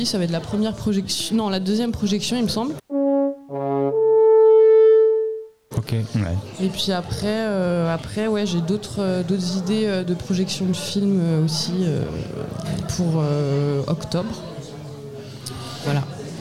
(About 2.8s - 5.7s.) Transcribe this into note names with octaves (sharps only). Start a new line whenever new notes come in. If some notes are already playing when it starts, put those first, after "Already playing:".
C#4
C#3
A4